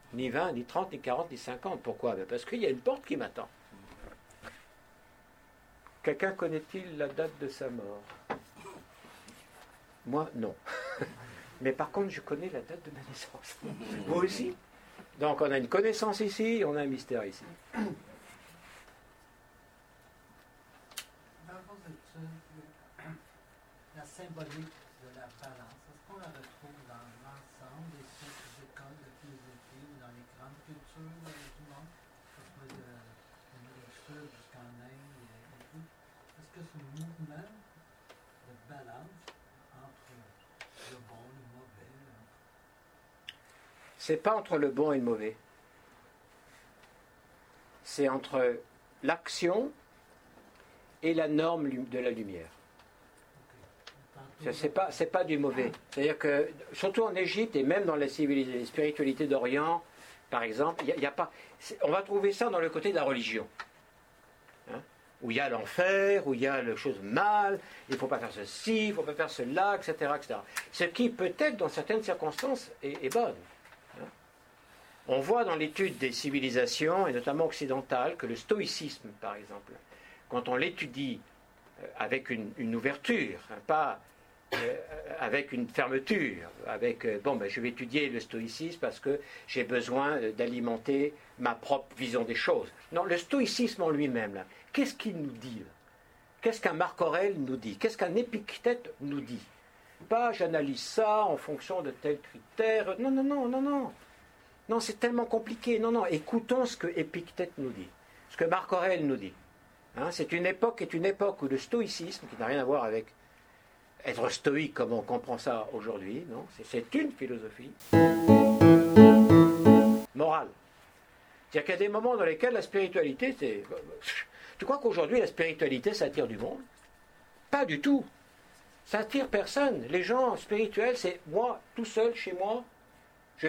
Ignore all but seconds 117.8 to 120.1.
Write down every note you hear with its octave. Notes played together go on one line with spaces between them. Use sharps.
E3
A3 C#4
E3
A3 C#4
E3
A3 C#4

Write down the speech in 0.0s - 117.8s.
ni 20, ni 30, ni 40, ni 50. Pourquoi? Ben, Parce qu'il y a une porte qui m'attend. Quelqu'un connaît-il la date de sa mort? Moi, non. Mais par contre, je connais la date de ma naissance. Vous aussi? Donc on a une connaissance ici, on a un mystère ici. Dans études, la symbolique de la balance, est-ce qu'on la retrouve dans l'ensemble des écoles de philosophie ou dans les grandes cultures du monde, que de jusqu'en Inde et, tout? Est-ce que ce mouvement de balance entre le bon, le mauvais, C'est pas entre le bon et le mauvais. C'est entre l'action et la norme de la lumière. C'est pas, pas du mauvais. C'est-à-dire que, surtout en Égypte et même dans les, les spiritualités d'Orient, par exemple, a- pas. On va trouver ça dans le côté de la religion. Hein, où il y a l'enfer, où il y a le chose mal, il ne faut pas faire ceci, il ne faut pas faire cela, etc., etc. Ce qui, peut-être, dans certaines circonstances, est, est bonne. hein? On voit dans l'étude des civilisations, et notamment occidentales, que le stoïcisme, par exemple, quand on l'étudie avec une, ouverture, hein, pas euh, avec une fermeture, avec euh, bon ben je vais étudier le stoïcisme parce que j'ai besoin euh, d'alimenter ma propre vision des choses. Non, le stoïcisme en lui-même, qu'est-ce qu'il nous dit Qu'est-ce qu'un Marc Aurèle nous dit? Qu'est-ce qu'un Épictète nous dit? Pas j'analyse ça en fonction de tels critères. Non, non, non, non, non. Non, c'est tellement compliqué. Non, non, écoutons ce que Épictète nous dit, ce que Marc Aurèle nous dit. Hein, c'est une époque est une époque où le stoïcisme, qui n'a rien à voir avec être stoïque comme on comprend ça aujourd'hui, non, c'est, une philosophie